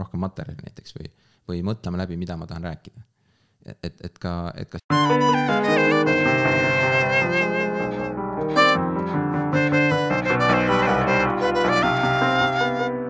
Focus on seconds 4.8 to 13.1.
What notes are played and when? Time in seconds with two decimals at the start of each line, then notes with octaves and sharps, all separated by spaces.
4.90 D3 C6
5.05 B3 B5
5.20 B5
5.29 B3
5.34 G5
5.48 G#3 F5
5.62 D#5
5.68 D#3
5.77 C5
5.87 D#3 D5
6.06 G1 C5
6.25 C3
6.45 G1
6.64 C3
6.83 C3
7.02 G3
7.22 F3
7.41 G#3
7.60 G#3
7.80 B1
7.99 B1
8.17 G3
8.37 D#3
8.56 C4 D5
8.75 F2
8.95 G3
9.14 D3
9.34 D3
9.52 D3 C5
9.72 D3 C5
9.91 D3 B4
10.10 B1 C5
10.24 C5
10.30 B2
10.39 D5
10.49 B1 C5
10.68 G3 B4
10.83 C5
10.87 C2 B4
11.02 D5
11.06 G3 C5
11.26 F4
11.40 F4 B4
11.54 B4
11.64 B1 D5
11.83 C3 F5
12.03 C3
12.22 C4
12.41 C3
12.60 B3
12.79 B3